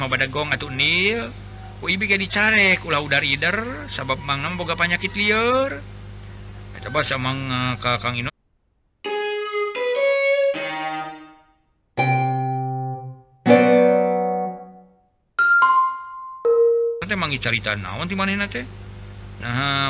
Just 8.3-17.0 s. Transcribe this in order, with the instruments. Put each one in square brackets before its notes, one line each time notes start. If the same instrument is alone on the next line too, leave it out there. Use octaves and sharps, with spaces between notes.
[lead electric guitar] G#4
B4
C#5
D#3
[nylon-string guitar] C3 G5
F#3 B3 C#4 B4 C5 D5
[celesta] F6
C6
A#4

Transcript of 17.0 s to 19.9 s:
teh mangi carita naon di mana teh nah